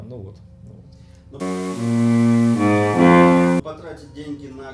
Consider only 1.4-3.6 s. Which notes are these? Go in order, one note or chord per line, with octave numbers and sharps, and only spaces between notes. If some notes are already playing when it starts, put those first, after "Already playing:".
Already playing: F#2
A#2
G#2
F2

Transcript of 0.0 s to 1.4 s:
ну вот. ну вот. Но